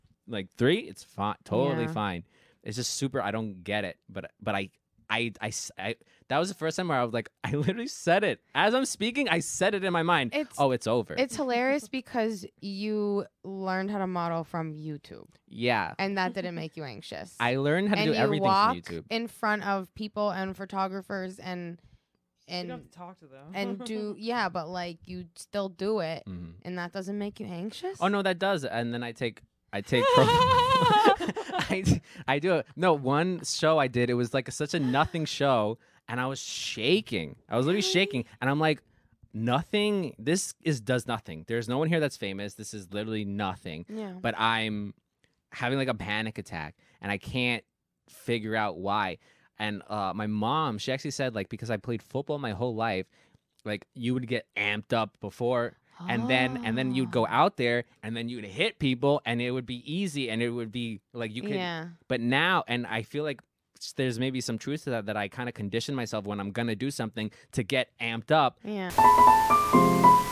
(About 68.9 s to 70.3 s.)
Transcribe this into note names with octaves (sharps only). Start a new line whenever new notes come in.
A5
B5
B5
A5
D6
C3 F3 G#3 C6
B5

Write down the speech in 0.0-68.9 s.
like 3, it's fine totally Yeah. fine. It's just super I don't get it. But but I I, I, s- I- that was the first time where I was like, I literally said it as I'm speaking. I said it in my mind. It's- oh, it's over. It's hilarious because you learned how to model from YouTube, yeah, and that didn't make you anxious. I learned how to and do you everything walk from YouTube. in front of people and photographers and you don't have and to talk to them. and do yeah, but like you still do it, Mhm. and that doesn't make you anxious. Oh no, that does. And then I take I take pro- I, I do it. No, one show I did, it was like such a nothing show, and I was shaking. I was literally shaking, and I'm like, nothing. This is does nothing. There's no one here that's famous. This is literally nothing. yeah. But I'm having like a panic attack, and I can't figure out why. And uh, my mom, she actually said like because I played football my whole life, like you would get amped up before and then and then you'd go ah. out there and then you'd hit people and it would be easy and it would be like you could yeah. but now and i feel like there's maybe some truth to that that i kind of condition myself when i'm gonna do something to get amped up Yeah.